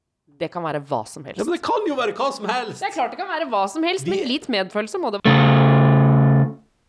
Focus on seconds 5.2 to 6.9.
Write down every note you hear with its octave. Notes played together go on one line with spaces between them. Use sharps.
C#3 A3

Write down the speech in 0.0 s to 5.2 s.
Det kan være hva som helst. ja, men det kan jo være hva som helst! Det er klart det kan være hva som helst, Vi- men litt medfølelse må det